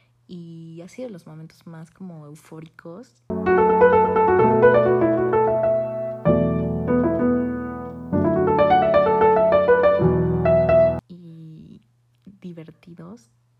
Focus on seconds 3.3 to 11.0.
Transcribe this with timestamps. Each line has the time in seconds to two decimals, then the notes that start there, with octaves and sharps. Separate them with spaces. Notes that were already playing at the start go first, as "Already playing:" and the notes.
Already playing: F#2 A3
3.46 F#4
3.58 A4
3.69 A4
3.81 B4
3.92 A4
4.05 A4
4.16 A4
4.28 F#4
4.39 B2 A3 A4
4.51 A4
4.62 B4
4.74 D5
4.85 F#4
5.01 E4
5.17 F#4
5.33 A4
5.47 E5
5.63 E5
6.25 E2 B2 F#3 A3 D5
6.88 B3
7.03 E4
7.19 B3
8.12 F#2 D3 A3 D4
8.24 E4
8.36 F#4
8.47 A4
8.59 D5
8.70 F#5
8.82 E5
8.94 D5
9.06 A4
9.21 A4
9.36 E5
9.52 D5
9.68 B4
9.83 D5
9.99 E2 B2 F#3
10.45 E5
10.69 E5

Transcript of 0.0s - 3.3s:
y ha sido los momentos más como eufóricos